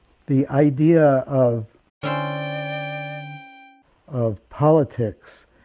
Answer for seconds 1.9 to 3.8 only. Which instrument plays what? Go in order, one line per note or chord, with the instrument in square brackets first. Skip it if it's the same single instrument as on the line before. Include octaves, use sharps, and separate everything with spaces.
[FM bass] D3 [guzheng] C#4 E4 C5 [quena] D5 [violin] G5